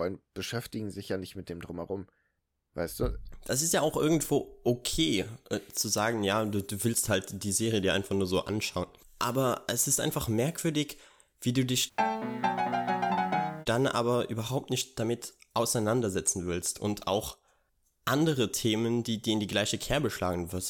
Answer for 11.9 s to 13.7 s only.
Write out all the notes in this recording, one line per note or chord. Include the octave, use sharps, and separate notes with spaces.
A3 G5 A5
B2
F#3 G5 A5
F#5 G#5
B2
F5 G5
F#3 F#5 G#5
F5 G5
F#2 A5
F#5 G#5
D#3 F#5 G#5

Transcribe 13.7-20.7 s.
dann aber überhaupt nicht damit auseinandersetzen willst und auch andere Themen, die, die in die gleiche Kerbe schlagen, was